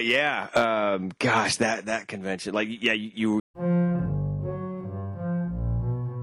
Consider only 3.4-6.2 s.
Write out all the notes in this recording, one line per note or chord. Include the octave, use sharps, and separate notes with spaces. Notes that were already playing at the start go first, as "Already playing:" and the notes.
F3
G1
F#3
G2
F3
A#1
B2